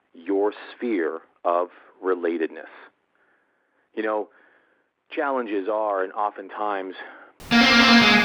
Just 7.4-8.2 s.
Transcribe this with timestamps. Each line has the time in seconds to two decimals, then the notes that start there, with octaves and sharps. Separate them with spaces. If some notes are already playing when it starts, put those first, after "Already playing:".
7.52 A#3
7.61 C4
7.70 A#3
7.79 C4
7.89 A#3
8.02 G#3